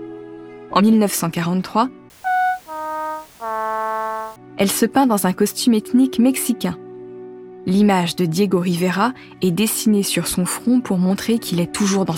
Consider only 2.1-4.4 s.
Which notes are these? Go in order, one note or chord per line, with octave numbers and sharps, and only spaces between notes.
F#5
D#4
A3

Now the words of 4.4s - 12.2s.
elle se peint dans un costume ethnique mexicain. L'image de Diego Rivera est dessinée sur son front pour montrer qu'il est toujours dans